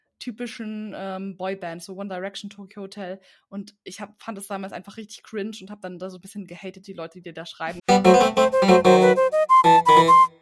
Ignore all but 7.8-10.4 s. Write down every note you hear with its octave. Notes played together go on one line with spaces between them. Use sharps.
G3 B3
F#3 A3 C5
B3
A3 C4
A3 C4 C5
C5
G3
F#3 A3 C5
D#3 F#3 C5
B4
C5
D#5
C6
E3 A5
D#3 B5
E3
C6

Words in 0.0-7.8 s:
typischen ähm, Boybands, so One Direction, Tokyo Hotel. Und ich hab, fand es damals einfach richtig cringe und habe dann da so ein bisschen gehatet, die Leute, die dir da schreiben.